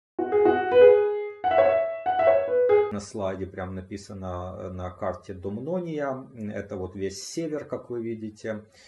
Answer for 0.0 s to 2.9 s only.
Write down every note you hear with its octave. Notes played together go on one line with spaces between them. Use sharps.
F#4
G#4
F#4
B4
G#4
F#5
E5
C#5
E5
F#5
E5
C#5
B4
G#4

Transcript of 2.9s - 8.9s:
на слайде прям написано на карте Домнония. Это вот весь север, как вы видите.